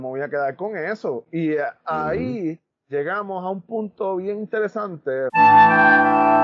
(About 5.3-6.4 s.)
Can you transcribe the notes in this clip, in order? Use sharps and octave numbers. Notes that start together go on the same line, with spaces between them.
A2 E3 A3 D4 A5
G5
E5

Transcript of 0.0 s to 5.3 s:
me voy a quedar con eso. Y ahí llegamos a un punto bien interesante